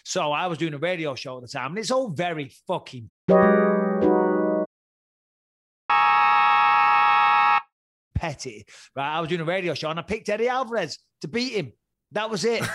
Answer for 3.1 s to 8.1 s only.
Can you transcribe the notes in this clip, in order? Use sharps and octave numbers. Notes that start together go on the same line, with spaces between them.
F#3 G4 B4 C#5 D#5
G#3
D#4 F#4 B4
G#5 A#5 C#6 D#6 E6